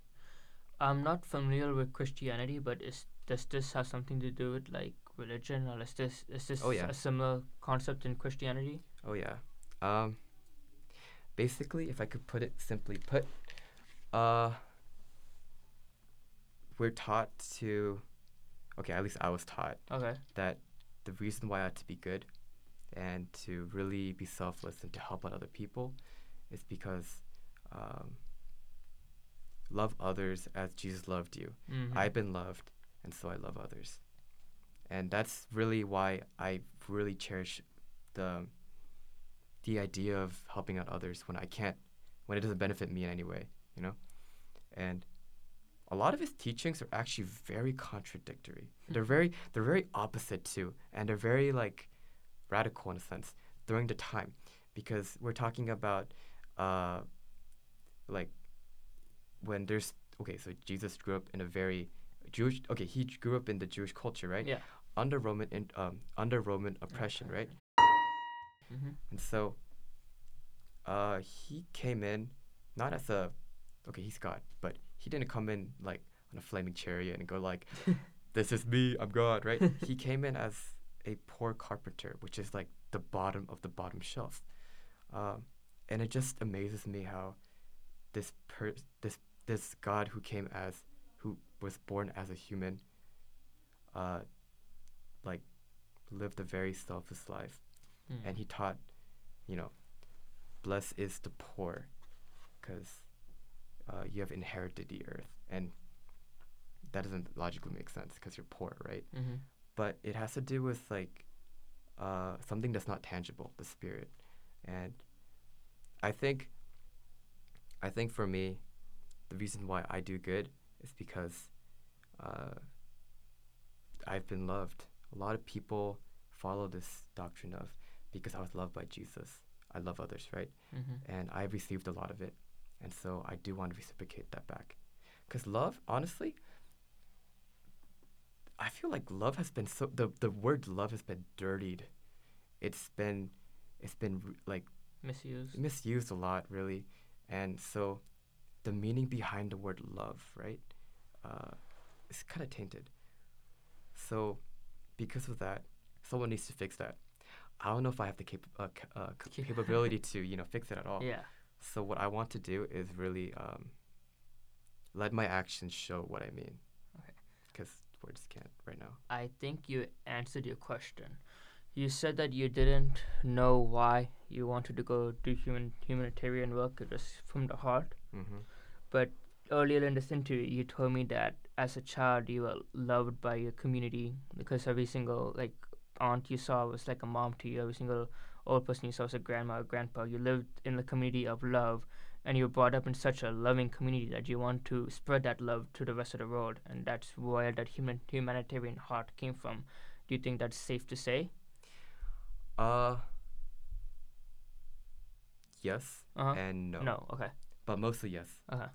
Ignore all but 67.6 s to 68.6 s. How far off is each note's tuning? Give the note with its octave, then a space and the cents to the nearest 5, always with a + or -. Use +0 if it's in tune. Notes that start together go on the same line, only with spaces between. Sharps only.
A#5 +35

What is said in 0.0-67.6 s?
I'm not familiar with Christianity, but is does this have something to do with like religion, or is this is this Oh, yeah. a similar concept in Christianity? Oh yeah. Um basically if I could put it simply put, uh we're taught to okay, at least I was taught Okay. that the reason why I had to be good and to really be selfless and to help out other people is because um, love others as Jesus loved you. Mhm. I've been loved, and so I love others. And that's really why I really cherish the the idea of helping out others when I can't, when it doesn't benefit me in any way, you know. And a lot of his teachings are actually very contradictory. They're very they're very opposite too, and they're very like radical in a sense during the time, because we're talking about uh, like when there's okay, so Jesus grew up in a very Jewish. Okay, he grew up in the Jewish culture, right? Yeah. Under Roman in, um, under Roman oppression, right?